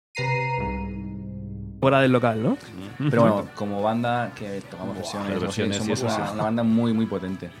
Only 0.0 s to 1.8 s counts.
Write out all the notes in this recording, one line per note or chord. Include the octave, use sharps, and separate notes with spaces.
C3 B4 A#5 C7 D#7
C2 G#2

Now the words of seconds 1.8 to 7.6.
fuera del local, ¿no? Pero bueno, como banda que tocamos versiones, sé, versiones y somos eso una, sí. una banda muy, muy potente.